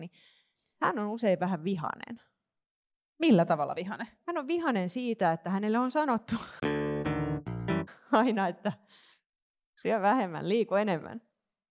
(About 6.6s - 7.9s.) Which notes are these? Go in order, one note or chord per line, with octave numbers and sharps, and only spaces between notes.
D2 D3
A1 D2 D3 D#3
A#1
F#2 E3 G3